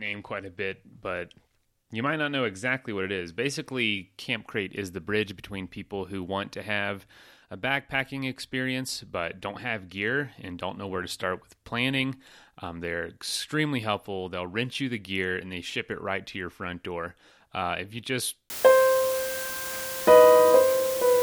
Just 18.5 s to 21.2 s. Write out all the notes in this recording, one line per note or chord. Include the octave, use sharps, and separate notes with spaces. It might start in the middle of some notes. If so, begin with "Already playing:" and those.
C5
B4 D#5
C5
B4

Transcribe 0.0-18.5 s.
name quite a bit, but you might not know exactly what it is. Basically, Camp Crate is the bridge between people who want to have a backpacking experience but don't have gear and don't know where to start with planning. Um, they're extremely helpful. They'll rent you the gear and they ship it right to your front door. Uh, if you just